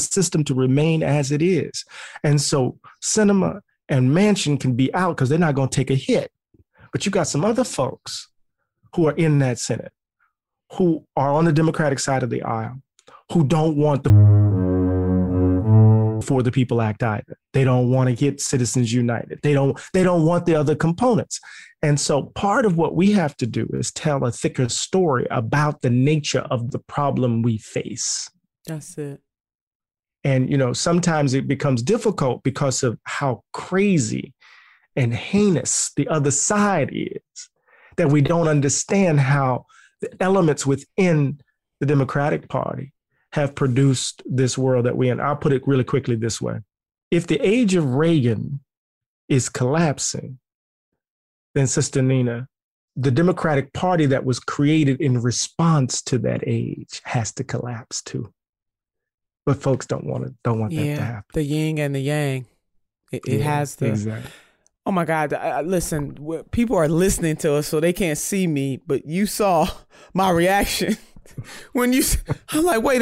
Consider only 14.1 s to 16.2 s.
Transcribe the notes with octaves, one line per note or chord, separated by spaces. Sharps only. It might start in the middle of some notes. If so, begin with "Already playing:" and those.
Already playing: G#2
F#2
F#2
A2